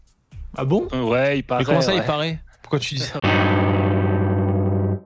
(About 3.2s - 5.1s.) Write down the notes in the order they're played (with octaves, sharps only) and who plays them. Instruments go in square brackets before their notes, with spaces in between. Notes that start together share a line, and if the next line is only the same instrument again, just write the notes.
[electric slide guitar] G2 F#3 D#4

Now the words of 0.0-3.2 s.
Ah bon? Ouais, il paraît. Mais comment ça, il paraît Pourquoi tu dis ça?